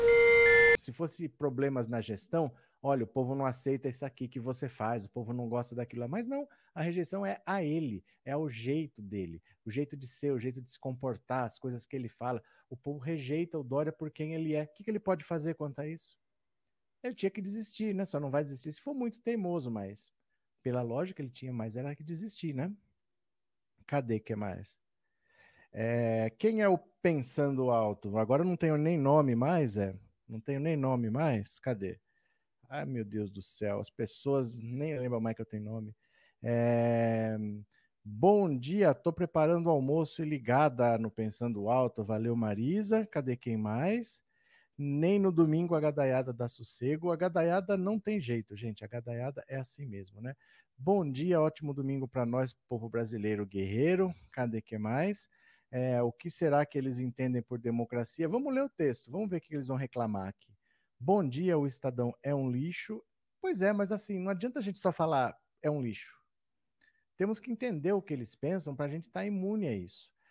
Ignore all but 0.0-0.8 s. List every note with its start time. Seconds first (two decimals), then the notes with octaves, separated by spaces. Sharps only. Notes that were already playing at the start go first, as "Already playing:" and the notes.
Already playing: A#4
0.08 C7
0.28 C7
0.46 A6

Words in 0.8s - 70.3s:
Se fosse problemas na gestão, olha, o povo não aceita isso aqui que você faz, o povo não gosta daquilo lá. Mas não, a rejeição é a ele, é o jeito dele, o jeito de ser, o jeito de se comportar, as coisas que ele fala. O povo rejeita o Dória por quem ele é. O que, que ele pode fazer quanto a isso? Ele tinha que desistir, né? Só não vai desistir se for muito teimoso, mas pela lógica, ele tinha mais era que desistir, né? Cadê que mais? É, quem é o Pensando Alto? Agora eu não tenho nem nome mais, é? Não tenho nem nome mais? Cadê? Ai, meu Deus do céu, as pessoas nem lembram mais que eu tenho nome. É... Bom dia, estou preparando o almoço e ligada no Pensando Alto. Valeu, Marisa. Cadê quem mais? Nem no domingo a gadaiada dá sossego. A gadaiada não tem jeito, gente. A gadaiada é assim mesmo, né? Bom dia, ótimo domingo para nós, povo brasileiro guerreiro. Cadê que mais? É, o que será que eles entendem por democracia? Vamos ler o texto, vamos ver o que eles vão reclamar aqui. Bom dia, o Estadão é um lixo. Pois é, mas assim, não adianta a gente só falar é um lixo. Temos que entender o que eles pensam para a gente estar tá imune a isso.